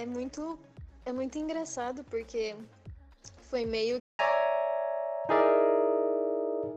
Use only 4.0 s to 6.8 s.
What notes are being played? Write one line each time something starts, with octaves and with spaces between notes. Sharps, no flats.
C#5 D5 E5 G#5 A#5
D#4 E4 G#4 A#4 D5 E5